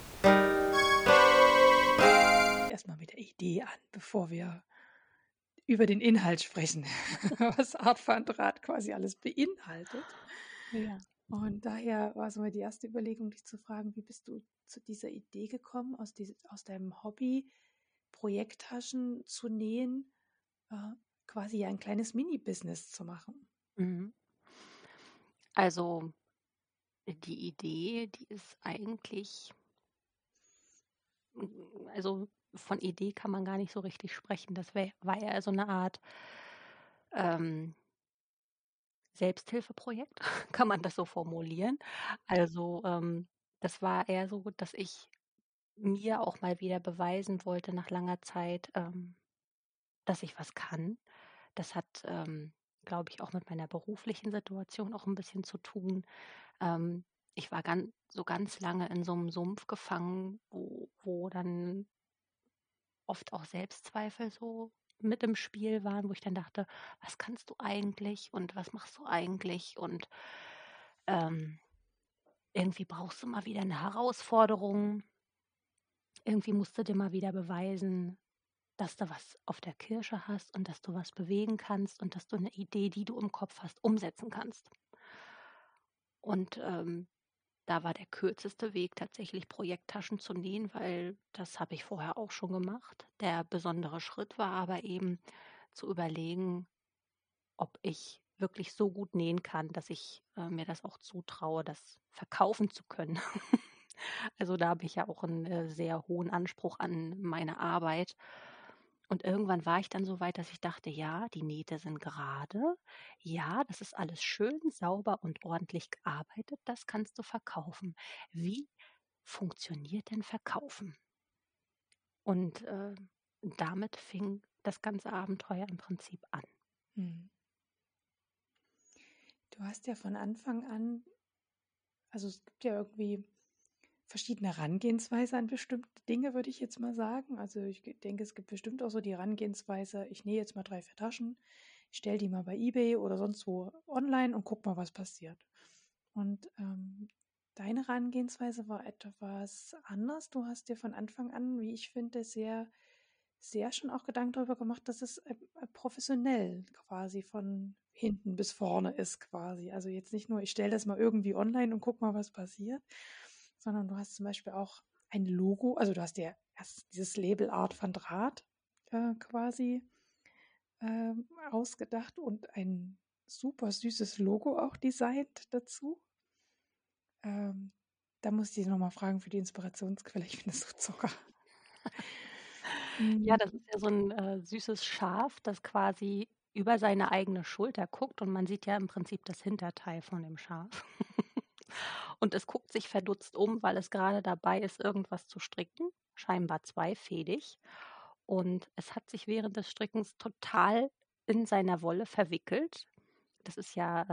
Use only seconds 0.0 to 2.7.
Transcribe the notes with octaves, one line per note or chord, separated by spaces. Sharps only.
G3 D#4 A#4
C#6 G#6
B3 D4 C5 B5 C#6
G#3 C4 D#4 F5 C7 D7